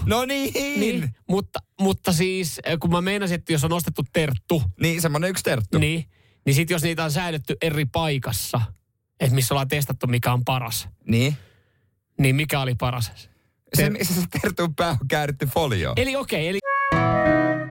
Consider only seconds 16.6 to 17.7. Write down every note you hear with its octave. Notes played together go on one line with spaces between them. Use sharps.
C#5
G2 A#2 E3 B3
G#3 D#5
C3 C#4 D#4